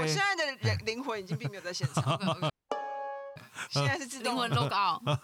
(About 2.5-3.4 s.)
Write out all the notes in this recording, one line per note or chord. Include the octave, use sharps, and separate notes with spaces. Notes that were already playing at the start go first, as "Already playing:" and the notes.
C#5 D5 G#5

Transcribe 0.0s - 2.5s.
我现在的人灵魂已经并没有在现场，